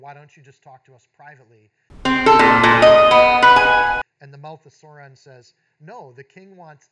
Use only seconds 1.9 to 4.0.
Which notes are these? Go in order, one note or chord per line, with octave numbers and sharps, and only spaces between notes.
C4
A4
A#2
A#2
D#5
B3
B4
G#5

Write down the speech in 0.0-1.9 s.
why don't you just talk to us privately?